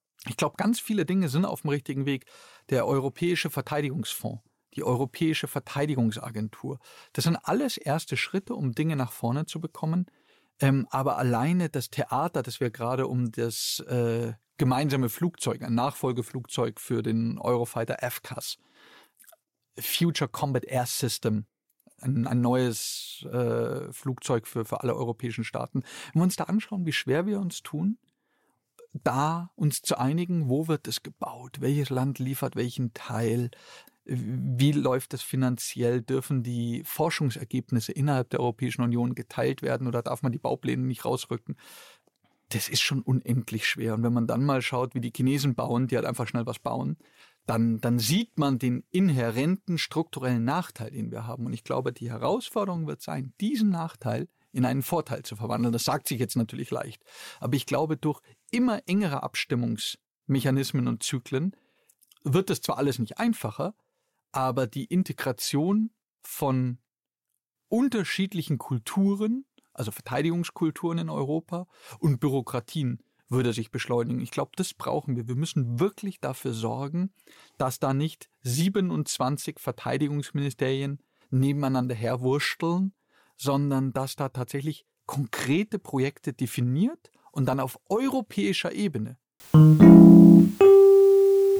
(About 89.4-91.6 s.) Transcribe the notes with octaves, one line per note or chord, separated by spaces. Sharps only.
D#3
F3 G#3 C#4 E4
G4